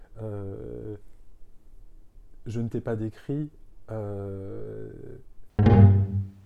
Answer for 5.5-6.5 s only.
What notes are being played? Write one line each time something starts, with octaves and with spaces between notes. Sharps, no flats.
G#2
A#2
G2